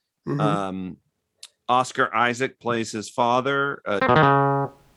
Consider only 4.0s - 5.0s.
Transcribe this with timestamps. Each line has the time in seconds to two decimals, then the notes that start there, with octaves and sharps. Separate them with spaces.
4.01 C4
4.09 B2
4.16 D#3
4.23 C#3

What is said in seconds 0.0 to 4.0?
Mhm. um, Oscar Isaac plays his father, uh,